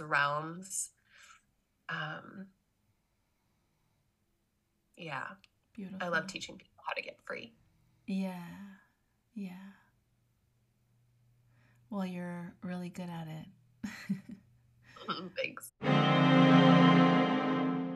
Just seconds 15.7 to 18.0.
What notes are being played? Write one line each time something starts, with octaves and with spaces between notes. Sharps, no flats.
D3 D#3 F3 G#3 C4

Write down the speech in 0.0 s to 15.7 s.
realms. Um, yeah. Beautiful. I love teaching people how to get free. Yeah. Yeah. Well, you're really good at it. Thanks.